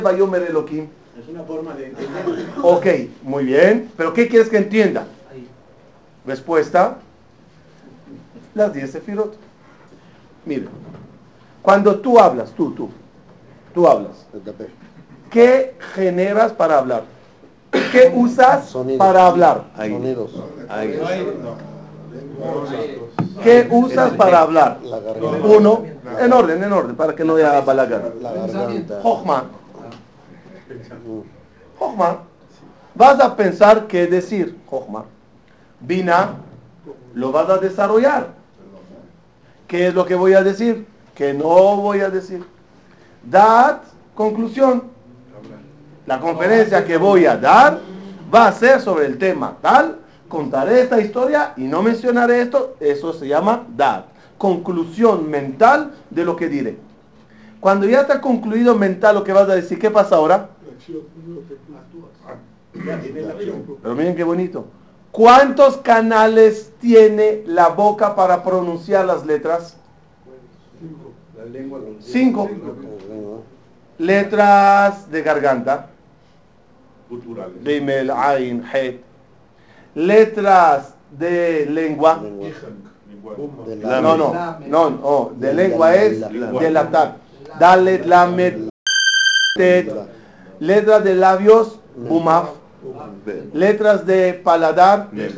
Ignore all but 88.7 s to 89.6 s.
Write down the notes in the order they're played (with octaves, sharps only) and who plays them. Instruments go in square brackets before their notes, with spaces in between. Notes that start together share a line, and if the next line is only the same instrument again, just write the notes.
[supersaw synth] G6